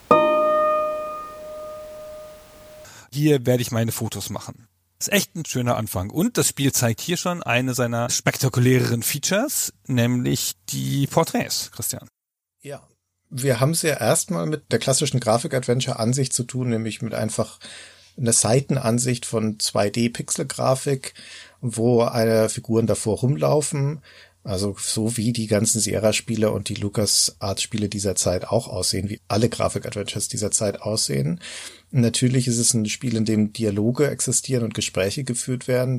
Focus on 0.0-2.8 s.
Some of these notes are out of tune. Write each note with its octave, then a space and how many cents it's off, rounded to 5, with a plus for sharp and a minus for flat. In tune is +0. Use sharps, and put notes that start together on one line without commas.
D#5 -25